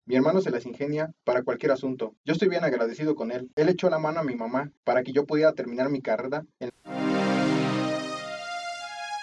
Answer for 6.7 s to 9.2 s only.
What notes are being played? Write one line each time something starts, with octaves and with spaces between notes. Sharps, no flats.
C3 D#3 G3 C4 D#4 F5
D#5
F5
G#5